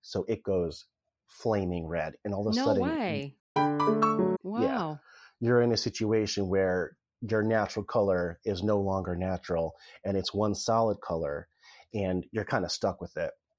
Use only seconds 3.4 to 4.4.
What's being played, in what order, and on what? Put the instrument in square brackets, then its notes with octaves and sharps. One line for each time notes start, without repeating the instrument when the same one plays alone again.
[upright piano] D3 [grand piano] G5 B5
[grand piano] B5 D6
[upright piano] A3
[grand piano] C#6 E6
[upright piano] F#3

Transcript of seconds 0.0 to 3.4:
So it goes flaming red. And all of a no sudden, way.